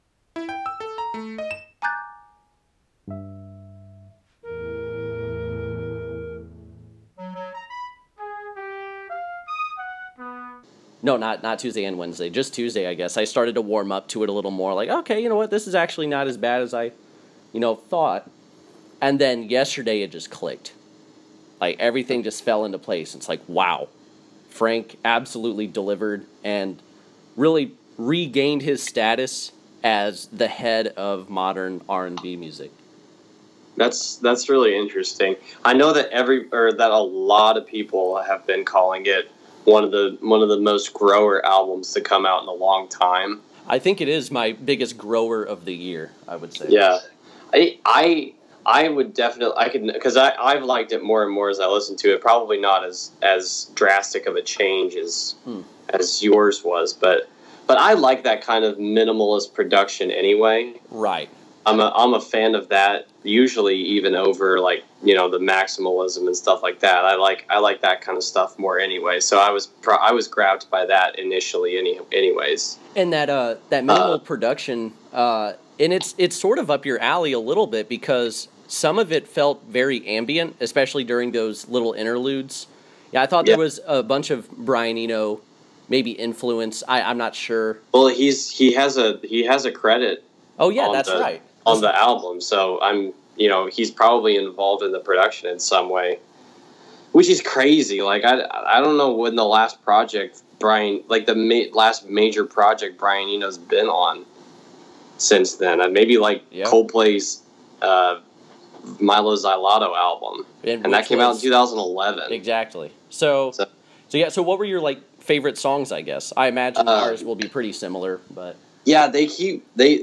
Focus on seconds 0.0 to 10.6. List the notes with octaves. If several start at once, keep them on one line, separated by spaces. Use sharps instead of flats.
E4
G5
E6
A4
A#5
A3
D#5
E7
G#5 A#5 D6 F#6 G6 A6
G2 E5
E2 A2 A#4
F#3
F#3
A#5
B5
G#4
G4
F5
D#6
F#5
B3